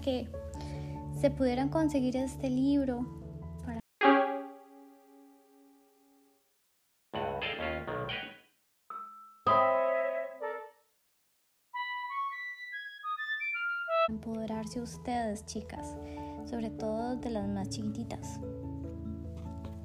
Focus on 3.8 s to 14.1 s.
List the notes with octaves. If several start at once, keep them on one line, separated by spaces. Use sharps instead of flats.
C#4 G4 G#4
C#2 G2 F#5
G#4 A4 D5 D#5 F5 G5
D#2 C#4 F4
B1 D#3
B4 C#5 D#5 F#5 G5
E6
C4 C#5 D#5 E5 B5 D#6
A4 A#4 D5
B5
C#6
B6
G#6
D#6
A6
D7
F6
E5